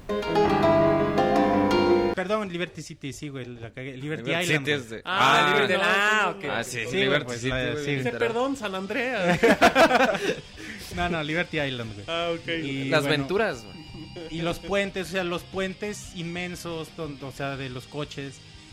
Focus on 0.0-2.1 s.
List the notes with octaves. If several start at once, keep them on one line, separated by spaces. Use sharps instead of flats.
G#3 C5
A#4
E3
G#4
G1
G4
G1 E4
G#3
G#3
C4 F4
G2 F4
G2
F4 A#4
F4